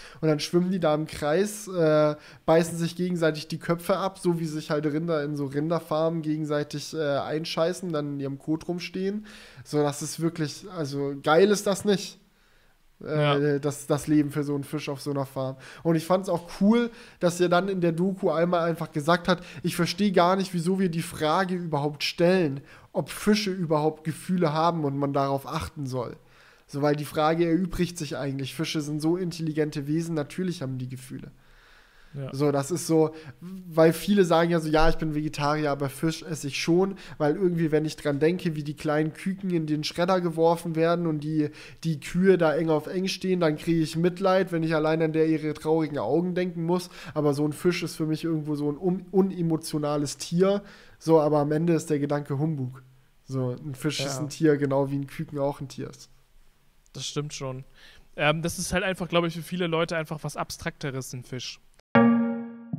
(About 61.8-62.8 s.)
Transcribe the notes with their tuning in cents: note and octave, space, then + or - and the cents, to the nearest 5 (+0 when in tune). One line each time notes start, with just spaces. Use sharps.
A#3 +0 C#5 +0 G#5 -45